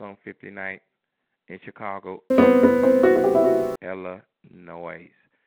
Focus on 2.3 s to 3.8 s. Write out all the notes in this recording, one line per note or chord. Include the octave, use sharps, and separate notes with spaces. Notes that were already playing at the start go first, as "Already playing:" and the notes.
Already playing: C4
B3
C4
B3
C4
F#4
F#4
G4
E4
F#4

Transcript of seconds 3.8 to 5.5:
Illinois.